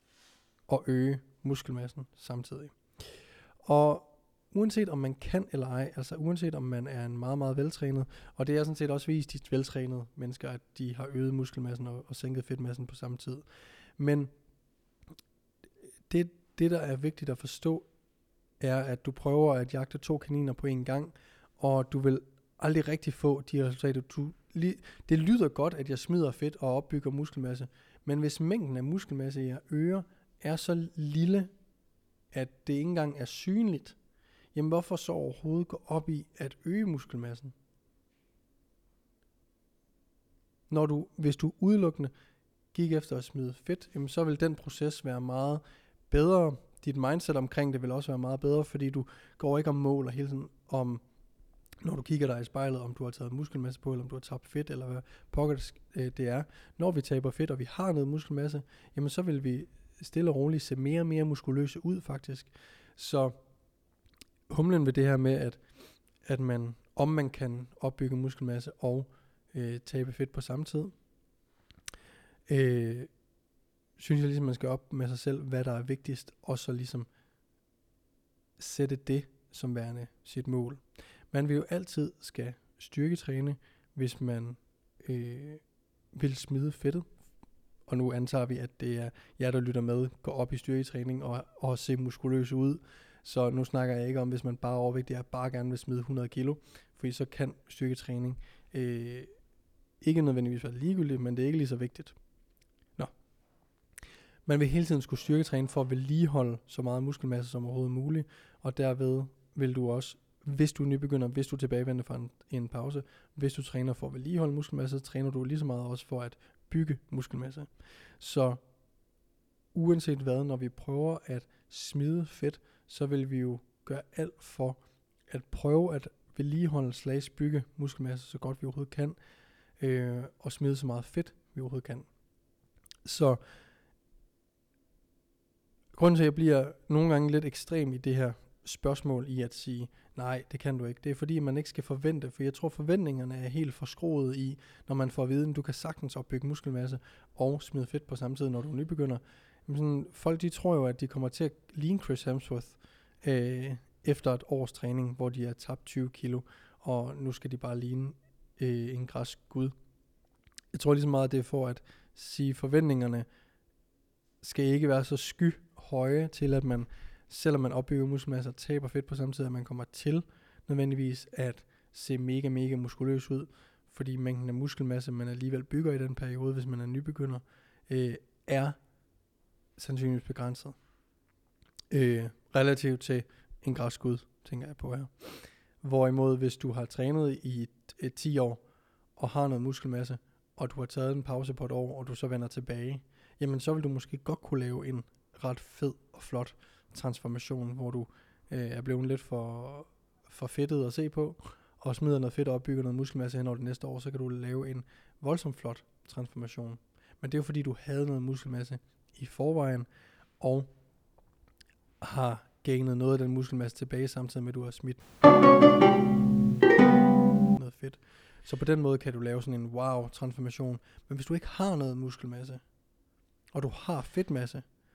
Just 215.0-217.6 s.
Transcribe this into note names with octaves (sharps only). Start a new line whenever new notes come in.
C#2 B2 F#3 D4 D5
C#4 C#5
D4 D5
G3 G4
G4
A#4
C#2 B2 G3 B3 B4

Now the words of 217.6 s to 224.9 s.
noget fedt. Så på den måde kan du lave sådan en wow-transformation. Men hvis du ikke har noget muskelmasse, og du har fedtmasse,